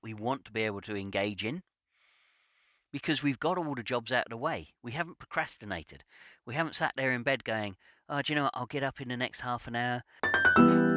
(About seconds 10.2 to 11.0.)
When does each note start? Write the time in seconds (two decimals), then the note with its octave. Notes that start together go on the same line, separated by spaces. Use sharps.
10.23 A6
10.34 G6
10.45 F#6
10.56 E3 G3 B3 E6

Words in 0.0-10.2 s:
we want to be able to engage in, because we've got all the jobs out of the way. We haven't procrastinated. We haven't sat there in bed going, oh, do you know what? I'll get up in the next half an hour,